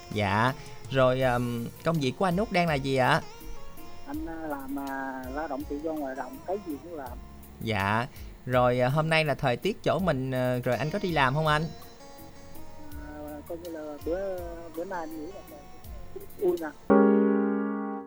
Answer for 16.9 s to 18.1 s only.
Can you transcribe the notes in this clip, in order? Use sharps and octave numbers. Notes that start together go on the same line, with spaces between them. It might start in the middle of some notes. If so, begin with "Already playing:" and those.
Already playing: G#3 C#4 G4 A#4 C#5